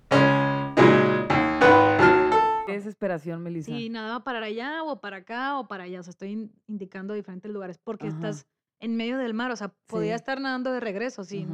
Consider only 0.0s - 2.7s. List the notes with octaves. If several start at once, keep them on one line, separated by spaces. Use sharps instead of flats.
C#2 G#3 C#4
A#2 C#3 F#3 G#3 D#4
D#2
G#1 D#3 B4 F#5
D#2 F#3 A5 F6
A4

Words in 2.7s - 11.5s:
qué desesperación, Melissa. Si nadaba para allá o para acá o para allá. O sea, estoy in- indicando diferentes lugares porque Ajá. estás en medio del mar. O sea, podía Sí. estar nadando de regreso si, Ajá.